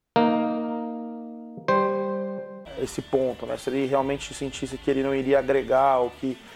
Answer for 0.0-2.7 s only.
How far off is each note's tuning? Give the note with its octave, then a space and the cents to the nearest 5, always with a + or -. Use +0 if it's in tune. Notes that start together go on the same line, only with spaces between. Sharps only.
A#3 +0 D#4 +0 A#4 +0
G3 +5 C5 +0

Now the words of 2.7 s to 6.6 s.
esse ponto. Né? Se ele realmente sentisse que ele não iria agregar ou que